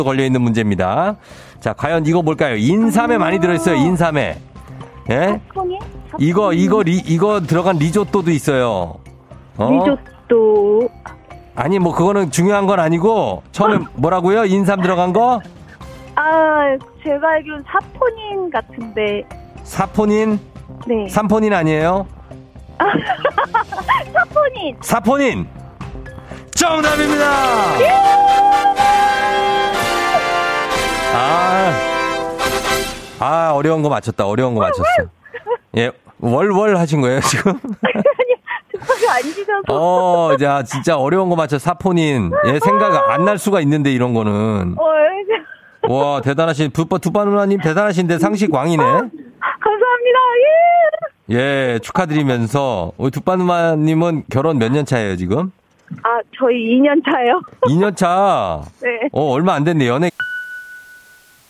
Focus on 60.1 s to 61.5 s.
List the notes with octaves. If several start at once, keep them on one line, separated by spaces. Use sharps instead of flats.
F#6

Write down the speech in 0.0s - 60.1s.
걸려있는 문제입니다. 자, 과연 이거 뭘까요? 인삼에 많이 들어있어요, 인삼에. 예? 이거, 이거, 리, 이거 들어간 리조또도 있어요. 어? 리조또. 아니, 뭐, 그거는 중요한 건 아니고, 처음에 뭐라고요? 인삼 들어간 거? 아, 제가 알기로는 사포닌 같은데. 사포닌? 네. 삼포닌 아니에요? 사포닌. 사포닌! 정답입니다! 아, 아, 어려운 거 맞췄다. 어려운 거 맞췄어. 예, 월월 하신 거예요, 지금? 지셔서. 어, 자, 진짜 어려운 거 맞춰. 사포닌. 예, 생각 안날 수가 있는데, 이런 거는. 어, 예. 와, 대단하신, 두빠, 두빠 누나님 대단하신데 상식 왕이네? 예. 예, 축하드리면서. 우리 두빠 누나님은 결혼 몇년 차예요, 지금? 아, 저희 2년 차요. 2년 차. 네. 어, 얼마 안 됐네. 연애